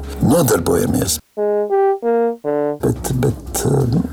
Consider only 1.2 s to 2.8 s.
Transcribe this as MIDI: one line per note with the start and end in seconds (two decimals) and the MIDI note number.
1.37 1.64 56
1.70 1.92 67
2.04 2.30 58
2.45 2.71 50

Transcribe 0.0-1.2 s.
nodarbojamies,